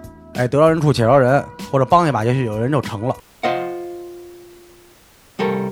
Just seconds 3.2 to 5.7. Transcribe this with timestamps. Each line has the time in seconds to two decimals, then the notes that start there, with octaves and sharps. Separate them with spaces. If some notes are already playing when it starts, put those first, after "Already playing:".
3.43 F4 C5 D#5 F5 F#5
5.39 C2 G3 A4 A#4